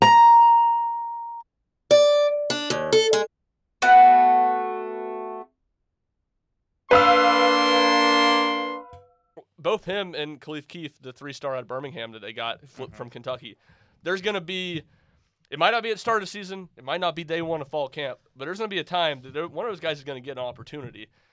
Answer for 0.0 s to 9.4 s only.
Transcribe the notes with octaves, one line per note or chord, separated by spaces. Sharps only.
A#5
D5
D4
D#2
A4
G#3
A3 B3 F#4
A#3 D4 B4 F5 C6 E6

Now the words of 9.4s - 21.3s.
both him and Khalif Keith, the three star out of Birmingham that they got flipped mm-hmm. from Kentucky, there's going to be it might not be at the start of the season. It might not be day one of fall camp, but there's going to be a time that one of those guys is going to get an opportunity